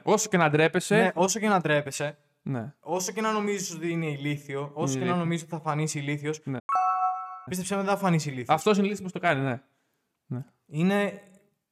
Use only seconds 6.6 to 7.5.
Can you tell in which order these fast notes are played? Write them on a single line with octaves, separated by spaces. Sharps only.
C#6 E6 F#5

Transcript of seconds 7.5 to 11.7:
πίστεψε με δεν θα φανείς ηλίθιος. Αυτό είναι η λύση που το κάνει, ναι. ναι. Είναι